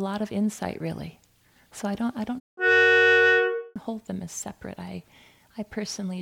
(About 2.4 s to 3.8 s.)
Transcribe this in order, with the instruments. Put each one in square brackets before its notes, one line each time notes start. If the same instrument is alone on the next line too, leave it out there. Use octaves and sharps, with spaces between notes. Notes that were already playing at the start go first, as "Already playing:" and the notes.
[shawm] F#4 [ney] A#4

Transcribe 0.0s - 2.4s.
lot of insight, really. So I don't, I don't